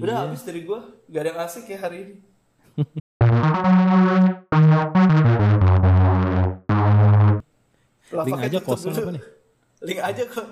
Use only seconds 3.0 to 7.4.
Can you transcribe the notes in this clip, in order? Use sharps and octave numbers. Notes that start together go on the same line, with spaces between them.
A#2
A#2
D#3
F#3
F#3
D#3
F#3
D#3
A#2
G#2
F#2
F#2
G#2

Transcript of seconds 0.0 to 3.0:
udah habis dari gua. Gak ada yang asik ya hari ini.